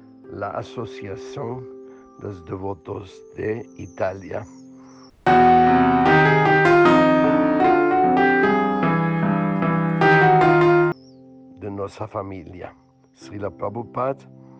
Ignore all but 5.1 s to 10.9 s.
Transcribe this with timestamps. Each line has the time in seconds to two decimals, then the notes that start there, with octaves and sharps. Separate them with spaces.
5.26 E2 F#4
5.67 C3
6.06 D#3 G4
6.25 G#4
6.45 D#3 G4
6.65 F4
6.85 F2 D#4
7.24 D3
7.60 F#4
7.64 D3 F4
7.91 F#4
8.04 F2
8.17 G4
8.43 G2 G#4
8.83 E3
9.23 G2
9.62 E3
10.01 D#3 G4
10.21 F#4
10.41 D#3 F4
10.61 F4